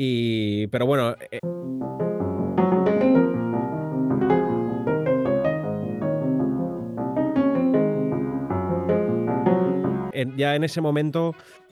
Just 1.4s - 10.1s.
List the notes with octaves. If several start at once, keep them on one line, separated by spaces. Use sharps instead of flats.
F3
C3
C2
F3 G#3
F#2
F#1
F3 F#3
C#3 F#3
G#3
D#2
C4
F3 A#4
A#2
C2
D#3
C3
C#2
F#4
F3 G#4
A#2
C2
D#3 A#4
C3 C5
C#2 C#5
D#3 D#5
G#2
A#1
D#3 C#5
C3
C#2
F3
A#2
C2
C#3 D#4
D#2 C#4
F3 C4
D#3 G#3
C3
C#2
C#3
F#2
F3
F3 G#3
A#2
C2
F3 F#3
C#3
C#2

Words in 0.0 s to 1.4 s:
pero bueno,